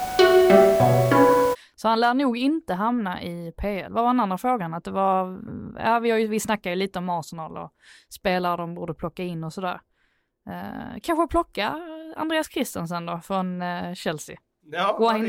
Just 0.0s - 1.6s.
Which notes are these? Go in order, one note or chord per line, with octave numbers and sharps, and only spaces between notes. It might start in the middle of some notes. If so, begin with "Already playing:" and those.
Already playing: F#5
F#4 E5
G3 E5
B2 C#5
C#4 B4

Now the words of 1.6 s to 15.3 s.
Så han lär nog inte hamna i PL. Vad var den andra frågan? Att det var, ja vi, vi snackar ju lite om Arsenal och spelare de borde plocka in och sådär. Eh, kanske plocka Andreas Christensen då från eh, Chelsea. Ja, Why not?